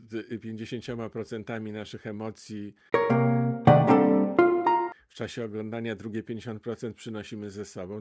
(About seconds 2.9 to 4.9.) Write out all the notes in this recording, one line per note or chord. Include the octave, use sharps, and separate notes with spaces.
A#4 C#5
C3 A#3
C3 D#3 A3 D#4 D5 F#5
G3 A#3 C4 D4 D#4 A4
F4
F4 A#5